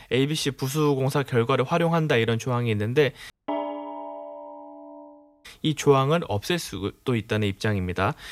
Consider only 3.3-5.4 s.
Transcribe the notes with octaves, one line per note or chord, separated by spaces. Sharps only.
D4 D5 E5 G#5 A#5 B5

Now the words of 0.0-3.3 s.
ABC 부수공사 결과를 활용한다 이런 조항이 있는데